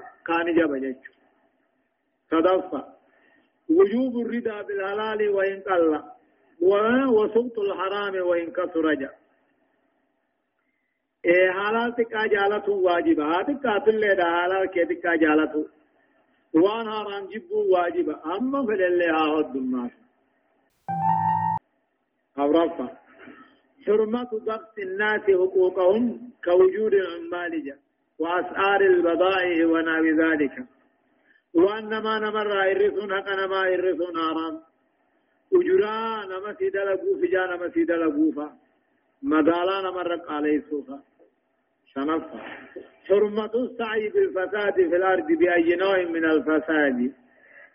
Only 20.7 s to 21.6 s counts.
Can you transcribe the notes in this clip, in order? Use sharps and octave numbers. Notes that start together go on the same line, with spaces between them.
G#2 E3 G5
A5
A#5
A#5